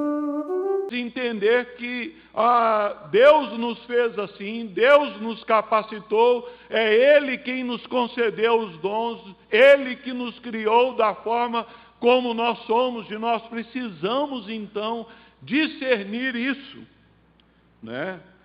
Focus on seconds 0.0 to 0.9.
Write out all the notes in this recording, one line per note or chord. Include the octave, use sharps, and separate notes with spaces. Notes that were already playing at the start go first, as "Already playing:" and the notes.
Already playing: D4
F#4
G4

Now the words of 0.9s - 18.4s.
que entender que ah, Deus nos fez assim, Deus nos capacitou, é Ele quem nos concedeu os dons, Ele que nos criou da forma como nós somos, e nós precisamos então discernir isso. Né?